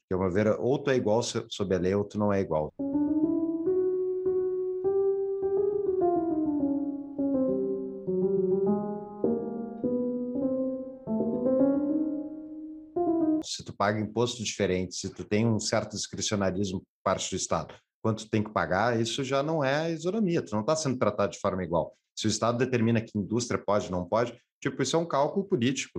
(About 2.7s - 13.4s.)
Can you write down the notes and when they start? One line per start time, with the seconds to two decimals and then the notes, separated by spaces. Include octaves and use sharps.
2.79 C#4
2.93 D4
3.07 D#4
3.23 E4
3.66 F#4
4.26 F#4
4.84 G4
5.42 G4
5.57 G#4
5.73 G4
5.86 F#4
6.01 F4
6.16 E4
6.30 D#4
6.46 D4
6.60 C#4
7.18 C#4
7.34 C4
7.48 G3
8.07 F#3
8.22 G3
8.36 F#3
8.51 G3
8.66 G#3
9.24 A#3
9.83 B3
10.35 C#4
10.42 C4
11.07 A3
11.20 A#3
11.33 B3
11.45 C4
11.59 C#4
11.74 D4
11.89 D#4
12.96 F4
13.07 E4
13.21 D#4